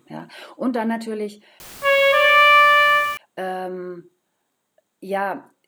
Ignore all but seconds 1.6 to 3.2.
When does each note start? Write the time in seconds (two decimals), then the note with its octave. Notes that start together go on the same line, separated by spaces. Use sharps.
1.84 C#5
2.14 D5